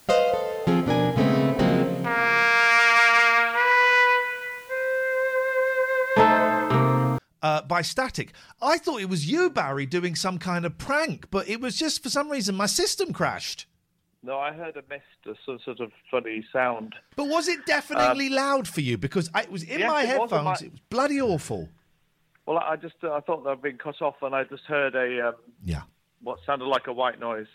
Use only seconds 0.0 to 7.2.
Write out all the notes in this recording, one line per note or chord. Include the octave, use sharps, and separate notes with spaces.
B4 C5 D#5 F5
A4
F3 C4 G#4
B2 D4 A#4 G#5
C#3 G#3 A3 B3 C4
C#3 F3 F#3 G#3 A#3 C4
A#3
B4
C5
A3 D#4 A4
C3 A#3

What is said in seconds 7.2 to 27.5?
uh, by static. I thought it was you, Barry, doing some kind of prank, but it was just for some reason my system crashed. No, I heard a mist, a sort sort of funny sound. But was it deafeningly loud for you? Because I, it was in Yes, my it was headphones. my- It was bloody awful. Well, I just uh, I thought I'd been cut off, and I just heard a um, Yeah. what sounded like a white noise.